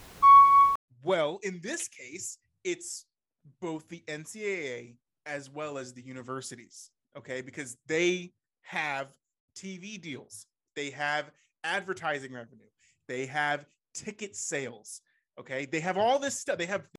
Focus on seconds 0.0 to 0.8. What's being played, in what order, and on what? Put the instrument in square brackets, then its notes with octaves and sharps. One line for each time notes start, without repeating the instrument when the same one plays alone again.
[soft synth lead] C#6